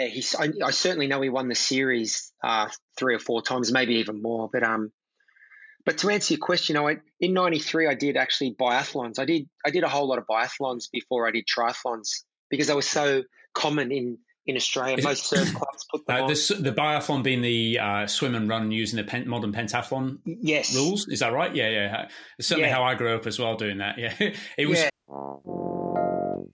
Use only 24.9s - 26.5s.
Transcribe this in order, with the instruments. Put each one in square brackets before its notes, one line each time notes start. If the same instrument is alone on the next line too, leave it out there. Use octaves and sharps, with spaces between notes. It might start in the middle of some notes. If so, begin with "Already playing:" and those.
[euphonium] C#2
[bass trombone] F#1 [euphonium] F3
[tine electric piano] D#5 F5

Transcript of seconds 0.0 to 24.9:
yeah he's, I, I, certainly know he won the series uh, three or four times, maybe even more. But um, but to answer your question, I in '93 I did actually biathlons. I did I did a whole lot of biathlons before I did triathlons because they were so common in in Australia. Most surf clubs put them uh, the, the, biathlon being the uh, swim and run using the pen, modern pentathlon yes. rules. Is that right? Yeah, yeah. It's certainly yeah. how I grew up as well doing that. Yeah, it was yeah.